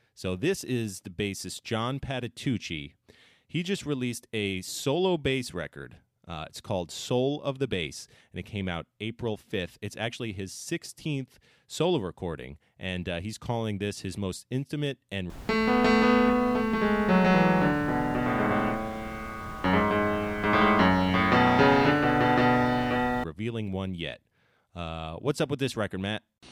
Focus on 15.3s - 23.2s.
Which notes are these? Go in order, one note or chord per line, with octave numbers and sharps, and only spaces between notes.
A3
B3
A3
B3
A3
A3
A3
G#3
F#3
F#3
E3
D3
B2
B2
A2
G#2
A2
F#2
G#2
G#2
G#2
A2
G#2
F#2
A2
B2
C#3
D3
B2
B2
B2
B2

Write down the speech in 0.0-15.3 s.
So this is the bassist John Patitucci. He just released a solo bass record. Uh, it's called Soul of the Bass, and it came out April 5th. It's actually his 16th solo recording, and uh, he's calling this his most intimate and